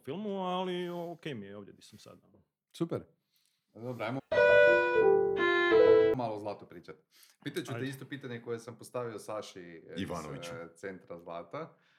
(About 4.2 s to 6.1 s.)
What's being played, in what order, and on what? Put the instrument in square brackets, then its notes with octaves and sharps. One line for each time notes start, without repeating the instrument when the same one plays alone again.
[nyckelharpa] B4 [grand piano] D5
[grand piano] D5
F4
A4
G4
[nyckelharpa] F4
[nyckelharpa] E4 [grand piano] A4
[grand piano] B4
A4